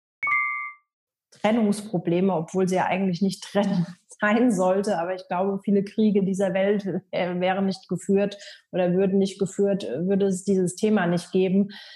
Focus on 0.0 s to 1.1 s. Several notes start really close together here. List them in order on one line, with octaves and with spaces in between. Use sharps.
C#7 D6 C7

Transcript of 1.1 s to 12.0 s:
Trennungsprobleme, obwohl sie ja eigentlich nicht trennen sein sollte. Aber ich glaube, viele Kriege dieser Welt äh, wären nicht geführt oder würden nicht geführt, würde es dieses Thema nicht geben.